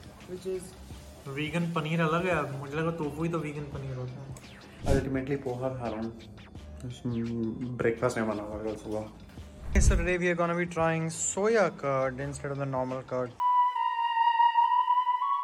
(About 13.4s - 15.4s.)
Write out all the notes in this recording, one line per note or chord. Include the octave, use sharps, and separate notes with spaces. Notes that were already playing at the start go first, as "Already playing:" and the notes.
Already playing: B5
A#5
B5
C#6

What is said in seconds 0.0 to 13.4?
which is वीगन पनीर अलग है मुझे लगा टोफू ही तो वीगन पनीर होता है। अल्टीमेटली पोहा खा रहा हूँ ब्रेकफास्ट नहीं बना हुआ कल सुबह। So today we are going to be trying soya curd instead of the normal curd